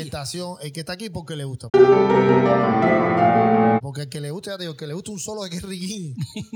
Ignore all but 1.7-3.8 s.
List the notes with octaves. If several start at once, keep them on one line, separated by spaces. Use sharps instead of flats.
C3 G4
G3 A4
C3 A#4
C3 A#4
A#3 D5
A2
F3 E5
A2
A#2 F5
A3
A#2